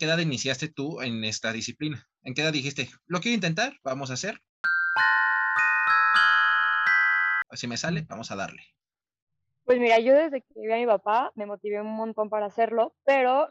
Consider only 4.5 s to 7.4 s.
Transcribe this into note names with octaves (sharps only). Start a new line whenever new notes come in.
F6 G6
A5 C6 F#6 A6 A#6
D#6 F#6 A#6 D#7
E6 G#6
D#6 F6 F#6 G#6 F#7 G7
G6 B6